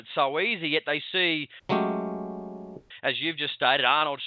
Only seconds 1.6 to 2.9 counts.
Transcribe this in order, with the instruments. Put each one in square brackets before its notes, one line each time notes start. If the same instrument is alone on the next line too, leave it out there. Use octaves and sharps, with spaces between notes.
[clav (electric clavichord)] F#3 G#3 A3 C#4 G4